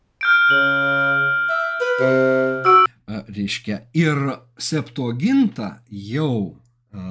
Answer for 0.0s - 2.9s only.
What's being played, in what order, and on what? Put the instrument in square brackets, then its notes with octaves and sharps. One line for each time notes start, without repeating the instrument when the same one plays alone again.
[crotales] F6 G6 D7
[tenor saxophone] C#3 [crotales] F#7
[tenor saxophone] E5
B4
C3
[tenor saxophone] F#4 [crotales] E6 D7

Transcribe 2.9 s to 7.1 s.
reiškia, ir septuaginta jau